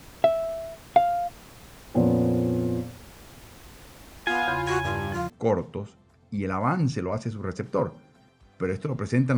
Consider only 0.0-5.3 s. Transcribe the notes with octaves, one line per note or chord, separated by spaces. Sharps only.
E5
F5
F2 A#2 B3 C#4
B3 F4 G#5
E2 C#3 B5
F#4 G#5
G2 F4
F3 F4